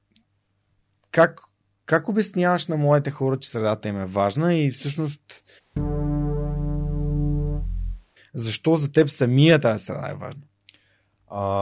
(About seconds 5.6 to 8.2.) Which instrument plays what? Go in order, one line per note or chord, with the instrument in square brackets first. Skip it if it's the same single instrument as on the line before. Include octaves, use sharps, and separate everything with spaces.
[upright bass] F1 F3 [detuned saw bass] D3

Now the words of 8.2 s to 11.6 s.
защо за теб самия тази среда е важна? А,